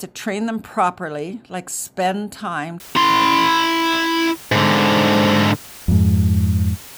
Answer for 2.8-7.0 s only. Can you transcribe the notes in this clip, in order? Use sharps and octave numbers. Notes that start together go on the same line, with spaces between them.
E4 C6
G#2 D3
F2 G#2